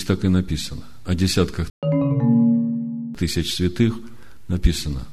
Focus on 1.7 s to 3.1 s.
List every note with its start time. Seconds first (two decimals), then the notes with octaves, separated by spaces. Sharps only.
1.83 D#3
1.92 C#4
2.01 C#3
2.11 B2
2.20 A#3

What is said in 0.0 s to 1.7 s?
так и написано. О десятках